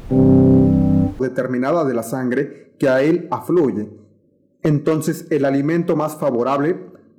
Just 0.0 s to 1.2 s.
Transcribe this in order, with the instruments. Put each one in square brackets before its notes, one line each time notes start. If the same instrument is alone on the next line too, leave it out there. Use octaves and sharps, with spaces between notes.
[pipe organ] G2 E3 G3 C4 [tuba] C3